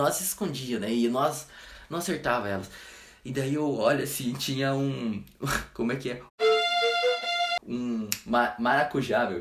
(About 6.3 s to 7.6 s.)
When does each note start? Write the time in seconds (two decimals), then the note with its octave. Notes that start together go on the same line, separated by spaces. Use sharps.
6.40 A4 F5
6.82 A#4
7.03 B4
7.22 F5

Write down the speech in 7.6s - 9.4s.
Um ma- maracujá, meu.